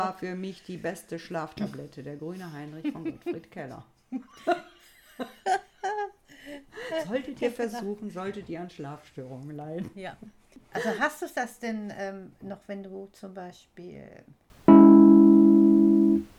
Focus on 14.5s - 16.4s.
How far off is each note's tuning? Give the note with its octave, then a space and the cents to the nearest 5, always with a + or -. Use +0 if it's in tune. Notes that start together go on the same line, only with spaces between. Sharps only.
G#3 +0 C#4 +20 E4 -5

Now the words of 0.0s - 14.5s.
war für mich die beste Schlaftablette, der grüne Heinrich von Gottfried Keller. solltet ihr versuchen, solltet ihr an Schlafstörungen leiden. Ja. Also hast du das denn ähm, noch, wenn du zum Beispiel,